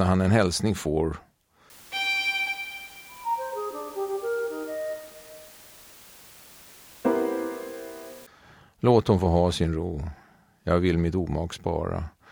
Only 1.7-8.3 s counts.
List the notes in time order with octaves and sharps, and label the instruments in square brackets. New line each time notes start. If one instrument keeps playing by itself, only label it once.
[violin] G5 D7
[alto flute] B5
A#5
C5
G#4
D4
G4
G4
A#4
D#4
D#5
[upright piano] B3 E4 G4 A#4 C5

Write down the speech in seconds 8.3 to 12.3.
Låt hon få ha sin ro. Jag vill mitt omak spara.